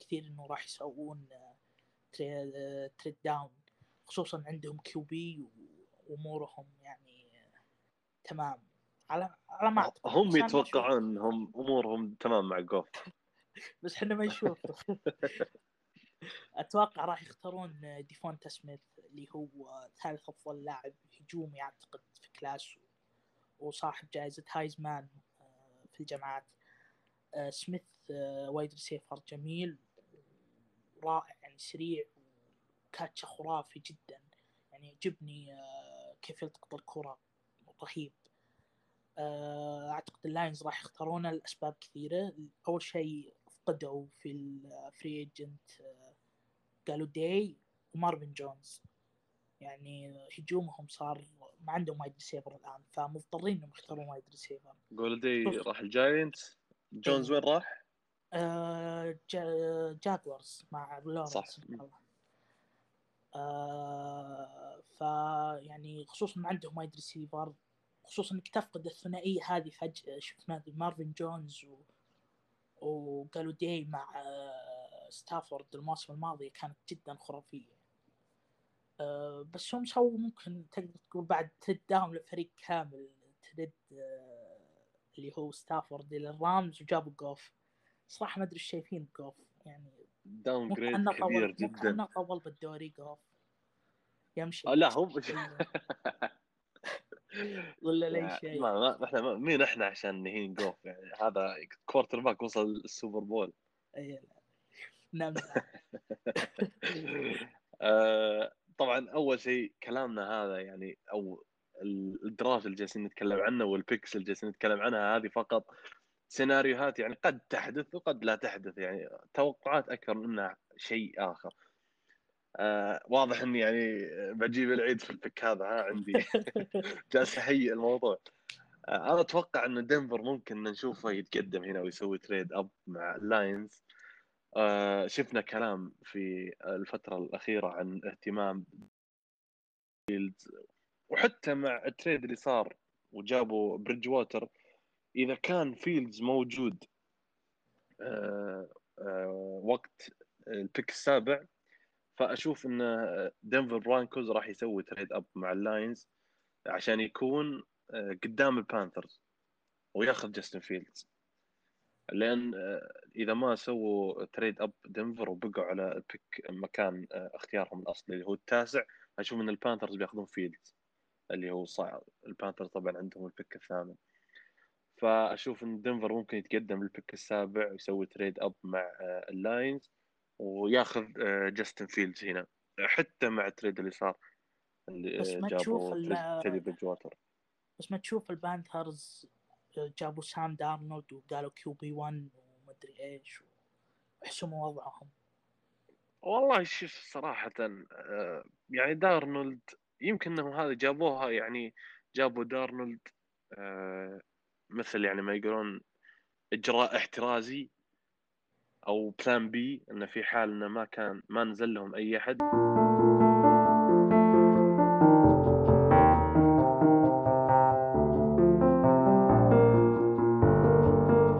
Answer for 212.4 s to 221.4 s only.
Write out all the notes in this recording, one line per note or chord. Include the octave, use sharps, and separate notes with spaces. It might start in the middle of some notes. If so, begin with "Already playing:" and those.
Already playing: D4
A#2
A3
A#2
A3
D4
A3
F3
A3
F3
F3
D4
D#3
F1
F1
F1
D#2
D#2
D#3
C3
D#3
C3
C3
C3
C3
D2
D2
F3
C4
C3
G3
A#1
A#3
A#2
A#2
A#2
G1
A#3
G1
A#3